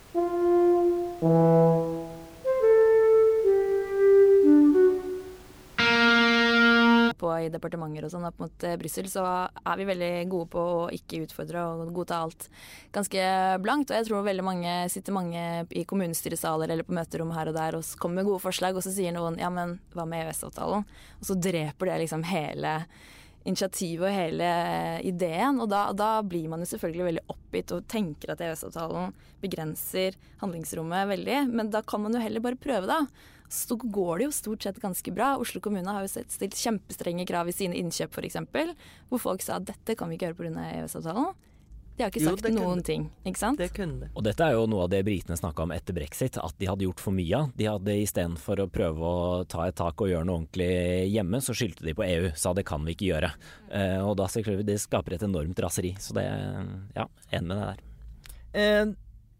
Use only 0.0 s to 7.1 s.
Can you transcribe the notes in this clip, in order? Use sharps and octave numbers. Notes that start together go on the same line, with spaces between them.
F4
E3
C5
A4
G4
D4
F#4
A#3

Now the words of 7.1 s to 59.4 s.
på i departementer og sånn opp mot Brussel, så er vi veldig gode på å ikke utfordre og godta alt ganske blankt. Og jeg tror veldig mange sitter mange i kommunestyresaler eller på møterom her og der og kommer med gode forslag, og så sier noen ja, men hva med EØS-avtalen? Og så dreper det liksom hele initiativet og hele ideen. Og da, da, blir man jo selvfølgelig veldig oppgitt og tenker at EØS-avtalen begrenser handlingsrommet veldig. Men da kan man jo heller bare prøve, da. Så går det jo stort sett ganske bra. Oslo kommune har jo stilt kjempestrenge krav i sine innkjøp f.eks. Hvor folk sa at dette kan vi ikke gjøre pga. EØS-avtalen. De har ikke sagt jo, noen kunne. ting, ikke sant? Det kunne det. Og dette er jo noe av det britene snakka om etter brexit, at de hadde gjort for mye av. De hadde istedenfor å prøve å ta et tak og gjøre noe ordentlig hjemme, så skyldte de på EU. Sa det kan vi ikke gjøre. Uh, og da skaper det skaper et enormt raseri. Så det, ja, enig med det der.